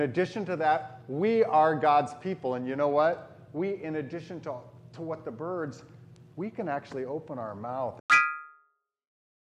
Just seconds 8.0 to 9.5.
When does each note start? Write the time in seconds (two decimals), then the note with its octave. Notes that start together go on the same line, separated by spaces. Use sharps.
8.10 D#6 F6 G#6 B6 D7 D#7